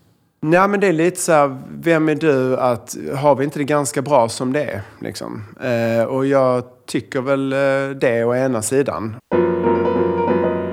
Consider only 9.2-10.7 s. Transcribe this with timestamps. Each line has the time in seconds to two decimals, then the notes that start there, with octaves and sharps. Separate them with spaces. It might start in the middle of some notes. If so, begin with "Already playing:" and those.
9.32 F#2 F3 A#3 B4
9.63 F#2 F3 A#3 A#4
9.75 A#4
9.85 B4
9.95 F#2 F3 A#3
10.17 A#4
10.27 F#2 F3 A#3 B4
10.43 B4 D#5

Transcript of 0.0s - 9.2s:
Nej, men det är lite så här, vem är du att, har vi inte det ganska bra som det är? Liksom? Eh, och jag tycker väl eh, det å ena sidan.